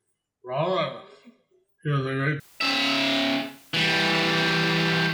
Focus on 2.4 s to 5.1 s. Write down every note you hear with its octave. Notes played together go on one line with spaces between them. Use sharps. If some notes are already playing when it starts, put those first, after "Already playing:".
C#3 E5
E3 G3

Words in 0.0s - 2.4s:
Brahman, he was a great